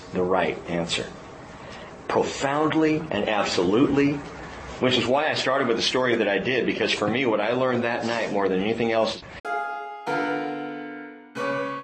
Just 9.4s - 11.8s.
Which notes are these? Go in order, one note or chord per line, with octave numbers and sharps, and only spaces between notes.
G#4 F5
D3 B3 F4 A#4 B4 F6
C#3 B4 C#5 D6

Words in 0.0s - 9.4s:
the right answer. Profoundly and absolutely, which is why I started with the story that I did, because for me, what I learned that night more than anything else,